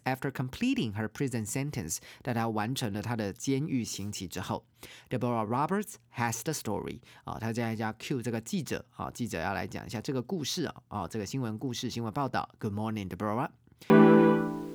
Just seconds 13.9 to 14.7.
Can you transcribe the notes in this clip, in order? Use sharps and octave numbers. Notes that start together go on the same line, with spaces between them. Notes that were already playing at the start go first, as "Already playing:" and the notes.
Already playing: E3 A3 D4 G4 B4